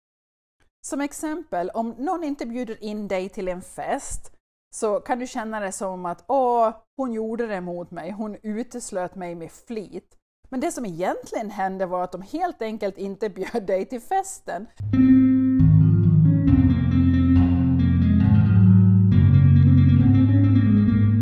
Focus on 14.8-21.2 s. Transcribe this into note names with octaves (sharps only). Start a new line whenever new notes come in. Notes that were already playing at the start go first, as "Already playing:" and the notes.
Already playing: G#2
C4
G#2 D#3
F3
D#3
C#4
F2 C3 C4
A#3
C4
C4
F2 C3
A#3
G#3
G#2
D#3
F3
F#3
F#2 C#3 A#3
A#3
A#3
C4
A#3
A#3
G#2 C4
C4
C#4
C4
A#3
G#3
A#3
G#2 A#3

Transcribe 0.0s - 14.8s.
Som exempel, om någon inte bjuder in dig till en fest så kan du känna det som att åh, hon gjorde det mot mig, hon uteslöt mig med flit. Men det som egentligen hände var att de helt enkelt inte bjöd dig till festen,